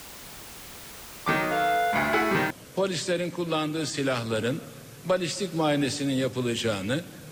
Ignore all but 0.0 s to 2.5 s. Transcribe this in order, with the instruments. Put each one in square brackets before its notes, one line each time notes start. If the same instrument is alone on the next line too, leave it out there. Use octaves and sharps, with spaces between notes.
[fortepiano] D#3 F#3 D6 [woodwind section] D#5
[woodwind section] A4 B4 F5
[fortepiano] D2 G2 [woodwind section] A3
[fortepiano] E4 G#4 F#5
[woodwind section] A#2 F3 D#4 [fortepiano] D#3 G3